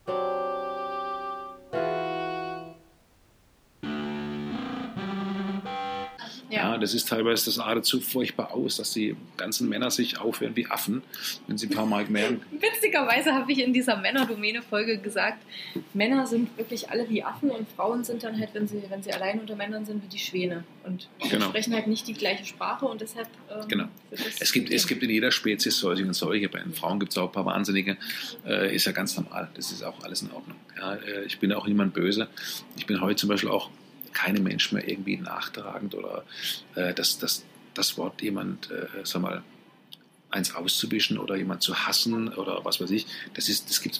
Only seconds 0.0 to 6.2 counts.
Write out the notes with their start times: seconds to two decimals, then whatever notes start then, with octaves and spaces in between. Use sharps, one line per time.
0.07 F#3 C4 D4 G4
1.73 E3 F4 F#4 G#4
3.83 A3 D4
4.52 A#3 C4
4.97 F#3 G3
5.66 B4 G5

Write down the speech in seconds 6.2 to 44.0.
Ja. das ist teilweise, das artet so furchtbar aus, dass die ganzen Männer sich aufhören wie Affen, wenn sie ein paar Mal merken, Witzigerweise habe ich in dieser Männerdomäne-Folge gesagt, Männer sind wirklich alle wie Affen und Frauen sind dann halt, wenn sie, wenn sie allein unter Männern sind, wie die Schwäne. Und Genau. sprechen halt nicht die gleiche Sprache und deshalb. Ähm, Genau. Es gibt, es gibt in jeder Spezies solche und solche. Bei den Frauen gibt es auch ein paar Wahnsinnige. Äh, ist ja ganz normal. Das ist auch alles in Ordnung. Ja, äh, ich bin auch niemand böse. Ich bin heute zum Beispiel auch keinem Mensch mehr irgendwie nachtragend oder äh, das, das, das Wort jemand, äh, sag mal, eins auszuwischen oder jemand zu hassen oder was weiß ich, das, ist, das gibt es